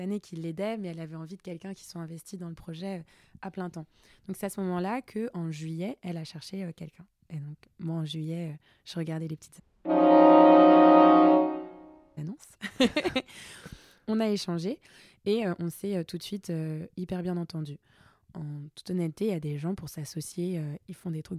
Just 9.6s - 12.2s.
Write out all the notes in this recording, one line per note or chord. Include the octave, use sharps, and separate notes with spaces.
F3 F#3 C#4 D#4